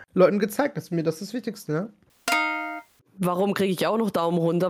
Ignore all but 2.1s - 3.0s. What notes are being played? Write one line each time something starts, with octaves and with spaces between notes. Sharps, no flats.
D#4 F5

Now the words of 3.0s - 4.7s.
Warum kriege ich auch noch Daumen runter?